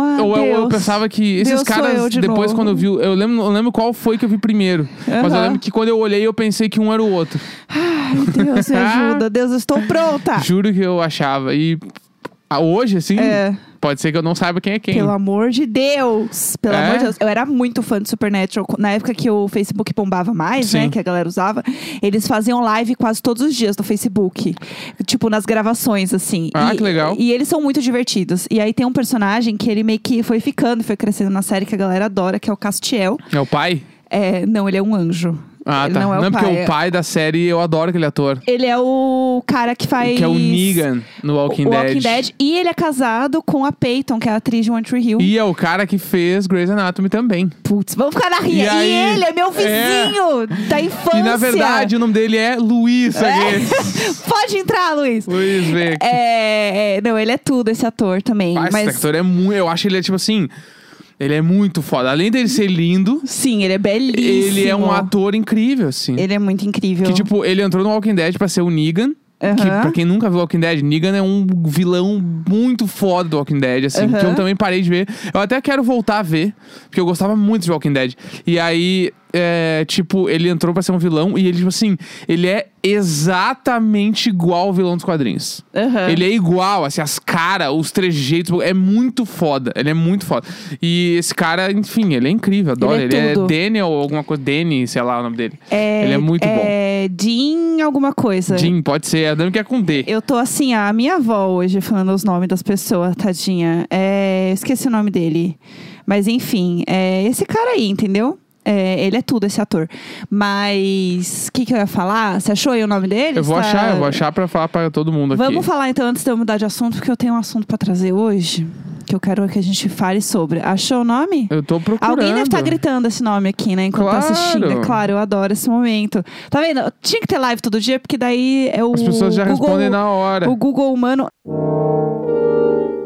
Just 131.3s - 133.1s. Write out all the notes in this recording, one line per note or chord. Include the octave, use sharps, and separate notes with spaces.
F#2 D#3 A3
D#2 C4 D4 G4 G#4 A#4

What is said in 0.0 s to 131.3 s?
Ah, Eu, eu- eu Deus. pensava que esses Deus sou caras, eu de depois novo. quando eu vi, eu lembro, eu lembro qual foi que eu vi primeiro. Mas eu Aham. lembro que quando eu olhei, eu pensei que um era o outro. Ai, Deus, me ajuda. Deus, eu estou pronta. Juro que eu achava. E ah, hoje, assim, É. pode ser que eu não saiba quem é quem. Pelo amor de Deus. Pelo É? amor de Deus. Eu era muito fã de Supernatural. Na época que o Facebook bombava mais, né? Sim. Que a galera usava. Eles faziam live quase todos os dias no Facebook. Tipo, nas gravações, assim. Ah, E- que legal. E eles são muito divertidos. E aí tem um personagem que ele meio que foi ficando, foi crescendo na série que a galera adora, que é o Castiel. É o pai? É, não, ele é um anjo. Ah, ele tá. não é o porque pai. o pai da série, eu adoro aquele ator. Ele é o cara que faz. Que é o Negan no Walking o Dead. Walking Dead. E ele é casado com a Peyton, que é a atriz de One Tree Hill. E é o cara que fez Grey's Anatomy também. Putz, vamos ficar na ria. E E, ele é meu vizinho da infância. E na verdade, o nome dele é Luiz Sagues. Pode entrar, Luiz. Luiz, vem. É, é, não, ele é tudo, esse ator também. Esse mas actor é muito. Eu acho ele é tipo assim. Ele é muito foda. Além dele ser lindo, sim, ele é belíssimo. ele é um ator incrível, assim. Ele é muito incrível. Que, tipo, ele entrou no Walking Dead pra ser o Negan. Que, Aham. pra quem nunca viu Walking Dead, Negan é um vilão muito foda do Walking Dead, assim, Aham. que eu também parei de ver. Eu até quero voltar a ver, porque eu gostava muito de Walking Dead. E aí, é, tipo, ele entrou pra ser um vilão e ele, tipo assim, ele é exatamente igual ao vilão dos quadrinhos. Aham. Ele é igual, assim, as caras, os trejeitos, é muito foda. Ele é muito foda. E esse cara, enfim, ele é incrível, adoro. Ele Ele é é, tudo. Daniel, alguma coisa, Danny, sei lá o nome dele. é, ele é muito bom. É Dean alguma coisa. Jim, pode ser, Adam que é com D. Eu tô assim, a minha avó hoje falando os nomes das pessoas, tadinha. É, esqueci o nome dele. Mas enfim, é esse cara aí, entendeu? É, ele é tudo, esse ator. Mas o que, que eu ia falar? Você achou aí o nome dele? Eu vou Você achar, tá- eu vou achar pra falar pra todo mundo aqui. Vamos falar então antes de eu mudar de assunto, porque eu tenho um assunto pra trazer hoje. Que eu quero que a gente fale sobre. Achou o nome? Eu tô procurando. Alguém deve estar gritando esse nome aqui, né? Enquanto tá Claro. assistindo. É claro, eu adoro esse momento. Tá vendo? Tinha que ter live todo dia, porque daí é o. As pessoas já Google, respondem na hora. O Google humano.